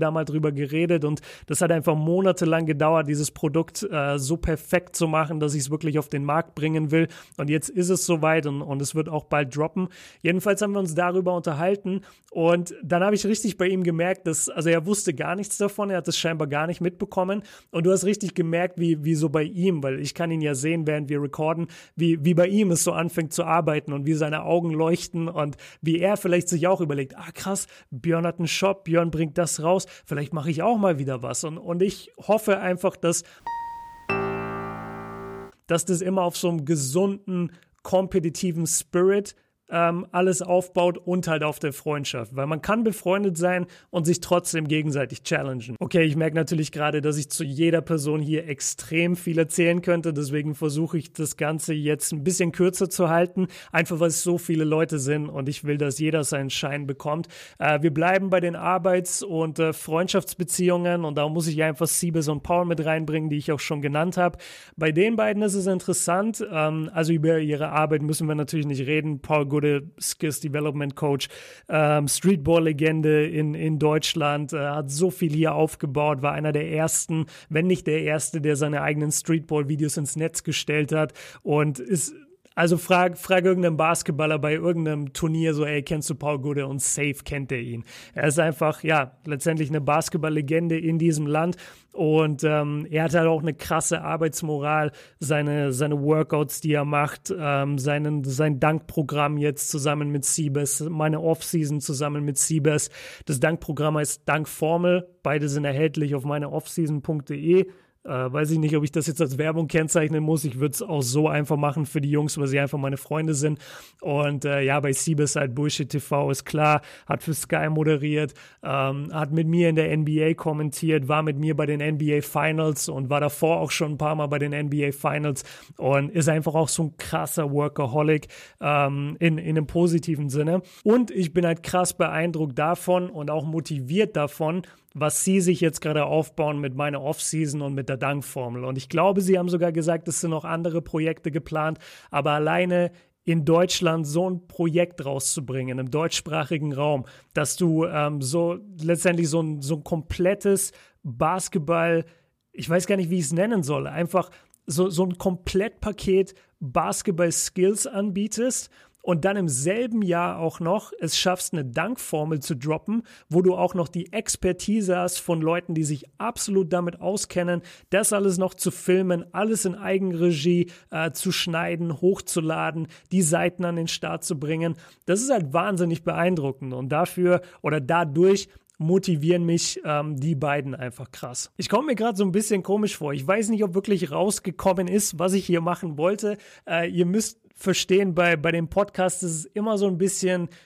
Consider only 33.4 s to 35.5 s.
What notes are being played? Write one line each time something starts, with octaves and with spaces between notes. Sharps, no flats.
A#5
A1 G4 E7